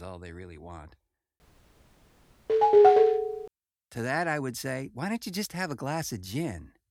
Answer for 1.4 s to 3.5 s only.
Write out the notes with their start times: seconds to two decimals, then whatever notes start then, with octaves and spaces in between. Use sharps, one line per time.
2.50 A4
2.61 G#5
2.73 G#4
2.85 F#5
2.96 A4